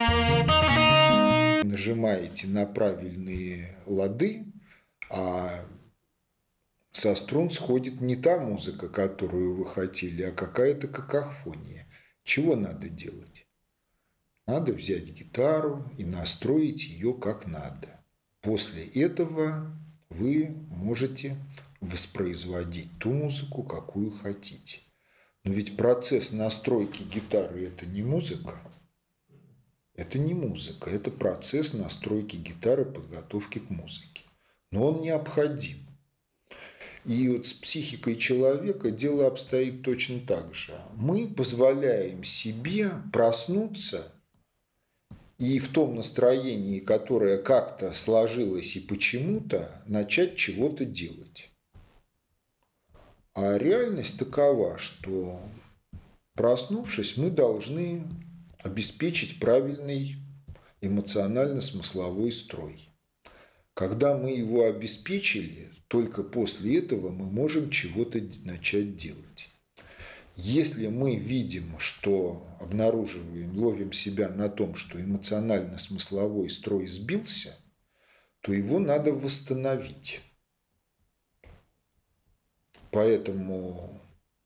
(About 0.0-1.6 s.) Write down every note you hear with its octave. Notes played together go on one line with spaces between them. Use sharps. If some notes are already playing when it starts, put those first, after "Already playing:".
Already playing: A#3
E2
C#3 E3
E2 D#4
D#4
B2 A#3 C#4
D#4
C#3
G#3 B3
B2